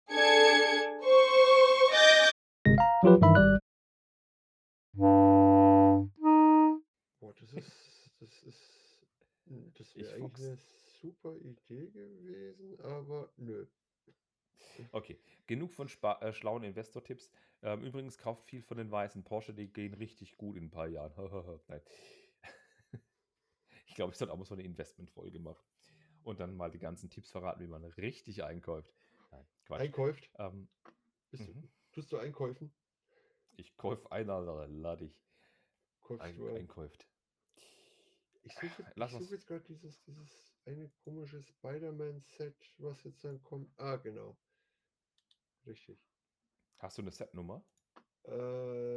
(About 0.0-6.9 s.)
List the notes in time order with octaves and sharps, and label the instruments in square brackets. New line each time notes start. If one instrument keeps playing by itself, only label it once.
[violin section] D4 G#4 A4 G#6 C#7
C5 C#6
D#5 G#5 D6 G6 A6 A#6
[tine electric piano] G1 C3 G#3 A#6
F5 A#5
F3 F#3 F4 G4 B4
G2 D#3 E3 E5 B5
G#1 G3 D5 F#6
[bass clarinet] G2
D#4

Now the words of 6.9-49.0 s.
Boah, das ist, das ist, das wäre eigentlich Fuchs. eine super Idee gewesen, aber nö. Okay, genug von spa äh, schlauen Investor-Tipps. Ähm, übrigens, kauft viel von den weißen Porsche, die gehen richtig gut in ein paar Jahren. Nein. Ich glaube, ich sollte auch mal so eine Investmentfolge machen. Und dann mal die ganzen Tipps verraten, wie man richtig einkauft. Nein, Quatsch. Einkauft? Ähm, Bist mhm. du, tust du Einkäufen? Ich kaufe einer, lade ich. Kaufst Ein, du ein? einkauft. Ich suche ich Lass suche uns- jetzt gerade dieses, dieses eine komische Spider-Man-Set, was jetzt dann kommt. Ah, genau. Richtig. Hast du eine Setnummer?